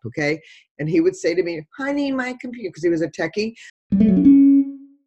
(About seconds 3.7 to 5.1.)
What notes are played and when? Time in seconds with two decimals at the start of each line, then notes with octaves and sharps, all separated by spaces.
3.92 G3
4.00 A3
4.08 F#3
4.17 D4
4.25 C#4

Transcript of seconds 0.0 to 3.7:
Okay. And he would say to me, Honey, my computer, because he was a techie,